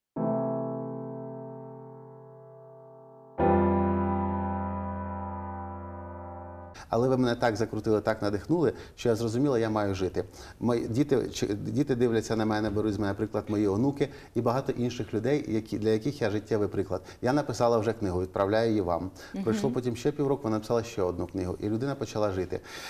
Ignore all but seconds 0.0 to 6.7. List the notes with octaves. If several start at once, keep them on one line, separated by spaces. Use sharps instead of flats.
C3 E3 A3 E4
F2 E3 G3 B3 F4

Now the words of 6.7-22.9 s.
Але ви мене так закрутили, так надихнули, що я зрозуміла, я маю жити. Мої діти діти дивляться на мене, беруть з мене приклад мої онуки і багато інших людей, які для яких я життєвий приклад. Я написала вже книгу, відправляю її вам. Пройшло потім ще півроку, вона написала ще одну книгу, і людина почала жити.